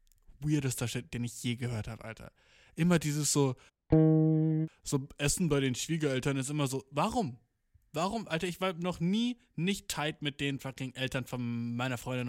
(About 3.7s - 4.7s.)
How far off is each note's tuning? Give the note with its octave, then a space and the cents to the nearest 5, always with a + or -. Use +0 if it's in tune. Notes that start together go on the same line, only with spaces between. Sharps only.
D#3 +20